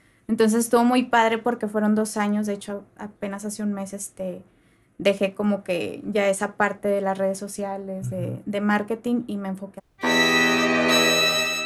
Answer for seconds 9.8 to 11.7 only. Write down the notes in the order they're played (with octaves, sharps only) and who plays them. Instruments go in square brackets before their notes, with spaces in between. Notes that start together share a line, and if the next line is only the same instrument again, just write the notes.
[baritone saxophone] E2 [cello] G4 D#5 [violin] E6 B6
[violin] E6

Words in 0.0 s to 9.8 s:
Entonces estuvo muy padre porque fueron dos años, de hecho apenas hace un mes este, dejé como que ya esa parte de las redes sociales, de, marketing y me enfoqué